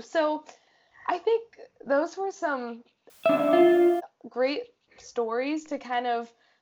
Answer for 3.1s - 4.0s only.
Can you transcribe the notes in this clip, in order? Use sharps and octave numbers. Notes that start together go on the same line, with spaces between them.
D4 E5
F4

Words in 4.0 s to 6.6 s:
great stories to kind of